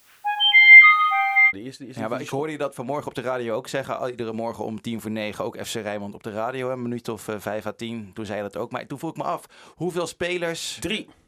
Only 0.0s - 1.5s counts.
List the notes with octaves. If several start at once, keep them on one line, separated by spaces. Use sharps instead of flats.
G#5
G7
C7
D#6
G5
C7